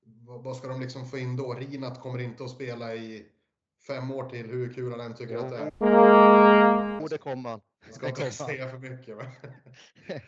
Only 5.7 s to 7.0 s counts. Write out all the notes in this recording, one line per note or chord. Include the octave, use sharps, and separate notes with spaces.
G#3 A#3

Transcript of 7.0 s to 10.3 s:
Jo, det kommer han. Jag ska inte säga för mycket. Men,